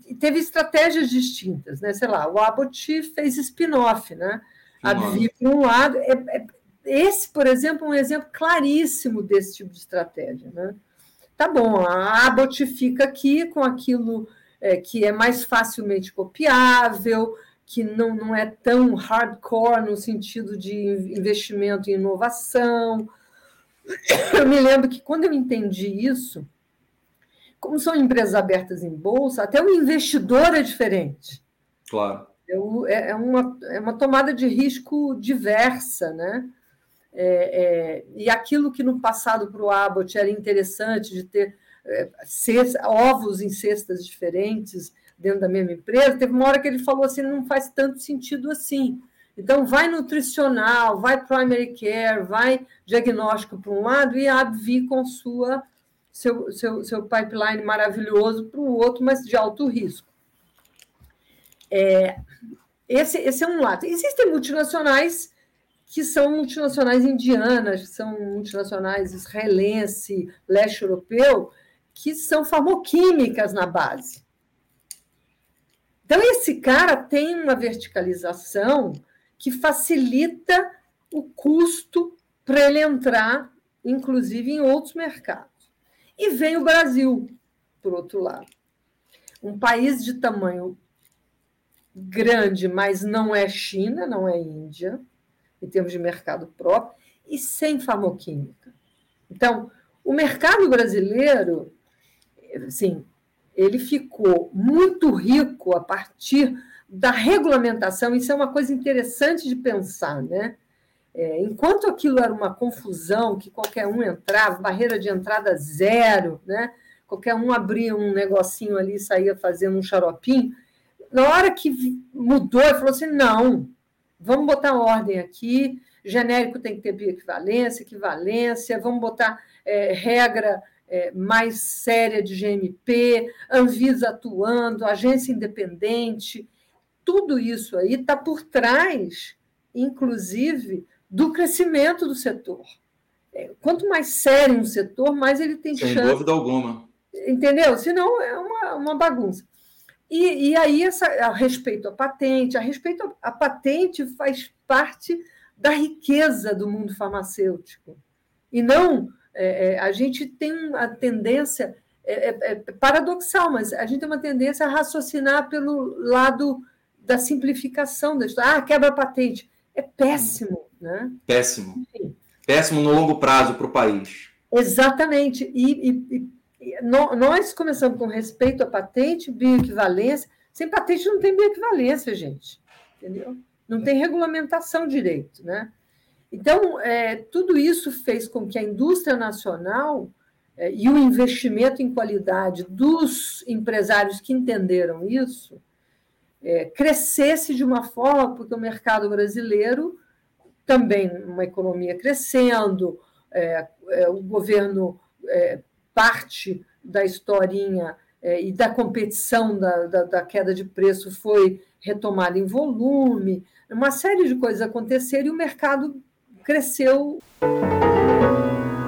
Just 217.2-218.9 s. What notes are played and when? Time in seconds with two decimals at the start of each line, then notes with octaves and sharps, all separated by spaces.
217.42 D3 A4 B4
217.62 F#2
217.71 A4
217.81 C2 G#4 A#4
217.96 G4 A4
218.01 C3
218.08 A4 B4
218.21 B2 B4 C#5